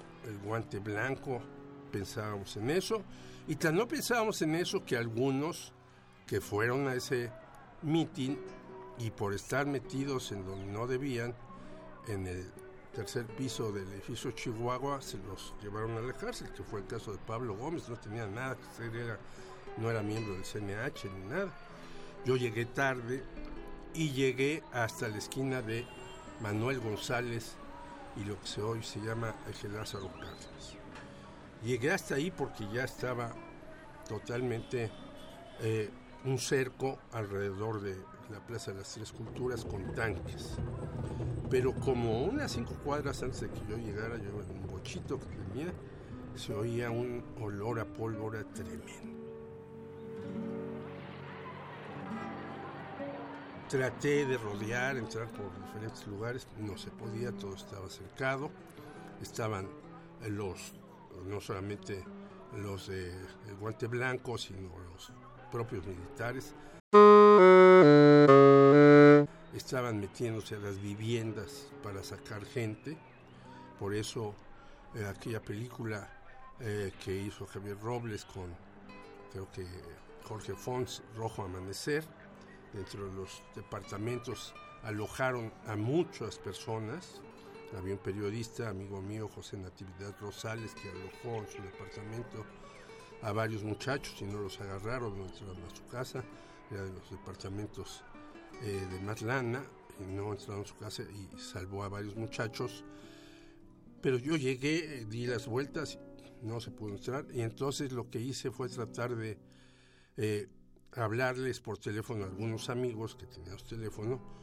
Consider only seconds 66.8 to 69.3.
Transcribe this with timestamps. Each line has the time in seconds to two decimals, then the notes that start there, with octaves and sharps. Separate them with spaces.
66.94 G#3
67.38 F#3
67.83 D3
68.28 C#3
68.73 D3